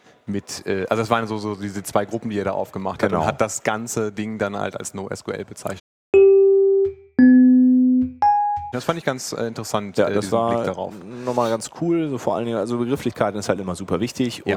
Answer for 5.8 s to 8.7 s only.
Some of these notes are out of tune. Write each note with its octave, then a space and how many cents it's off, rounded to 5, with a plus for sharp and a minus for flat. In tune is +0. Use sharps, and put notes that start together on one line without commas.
G4 -5
B3 +45
G#5 -10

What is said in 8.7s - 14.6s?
Das fand ich ganz äh, interessant, Ja, äh, das war Blick darauf. nochmal ganz cool. So vor allen Dingen, also Begrifflichkeiten ist halt immer super wichtig Ja.